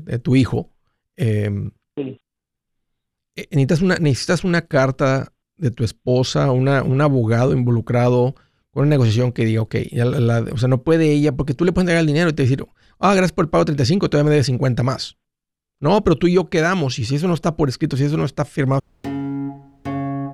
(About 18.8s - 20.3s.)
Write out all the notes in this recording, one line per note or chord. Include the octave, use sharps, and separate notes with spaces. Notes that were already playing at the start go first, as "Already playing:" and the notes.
C#3
C#3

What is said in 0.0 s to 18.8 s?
de tu hijo, em, Sí. Eh, necesitas una, necesitas una carta de tu esposa, una, un abogado involucrado con una negociación que diga, ok, ya la- la- o sea, no puede ella, porque tú le puedes entregar el dinero y te decir, ah, gracias por el pago 35, todavía me debe 50 más. No, pero tú y yo quedamos, y si eso no está por escrito, si eso no está firmado,